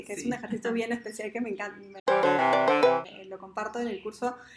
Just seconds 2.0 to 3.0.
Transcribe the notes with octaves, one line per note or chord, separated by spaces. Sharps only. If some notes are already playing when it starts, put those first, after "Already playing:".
E3 G3 C5
D3 F#3 C5
C3 E3
D5
D3 C5
C3 E3 B4